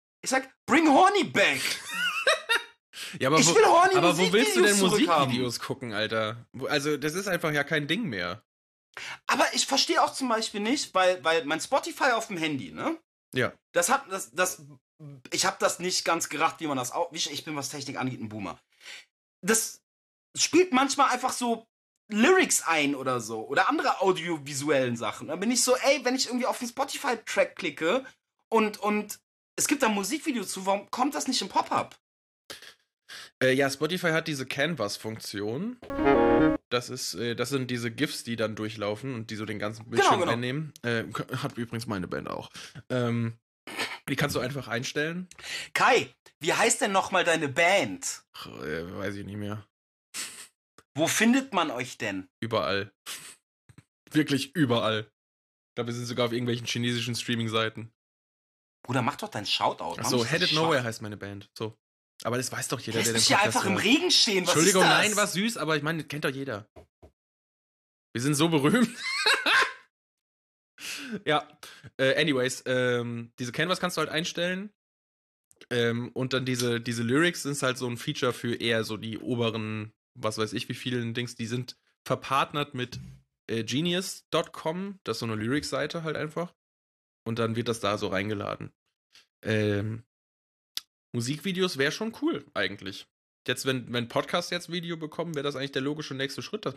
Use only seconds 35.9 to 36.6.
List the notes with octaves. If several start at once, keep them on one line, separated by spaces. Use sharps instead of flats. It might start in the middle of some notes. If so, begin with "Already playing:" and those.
Already playing: C#4
D#4
C#3
A#2 C#4
D#4
D#3